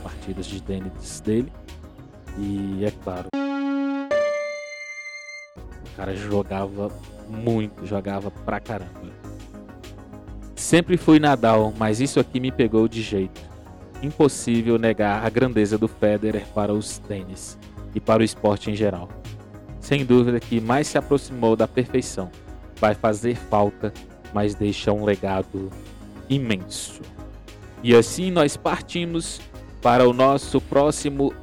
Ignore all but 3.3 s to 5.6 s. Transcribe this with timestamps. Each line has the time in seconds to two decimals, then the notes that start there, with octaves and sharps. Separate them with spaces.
3.33 C#4
4.11 D5 C7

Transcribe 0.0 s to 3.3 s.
partidas de tênis dele. E é claro,